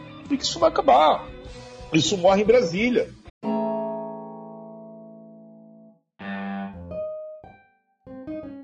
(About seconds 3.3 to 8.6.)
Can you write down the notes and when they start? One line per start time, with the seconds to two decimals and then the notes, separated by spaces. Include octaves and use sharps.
3.43 E3 A3 C#4 G#4 G5 A#5
6.20 G2
6.73 F2
6.91 D#5
7.44 G5
8.07 C4
8.27 D#4
8.43 C#4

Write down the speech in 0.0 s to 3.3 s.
e que isso vai acabar. Isso morre em Brasília.